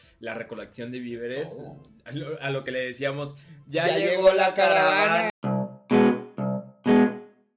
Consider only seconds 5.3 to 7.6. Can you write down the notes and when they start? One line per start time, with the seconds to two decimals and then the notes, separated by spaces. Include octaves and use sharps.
5.44 C2
5.91 B2 G#3 B3
6.38 C2
6.86 B2 G#3 B3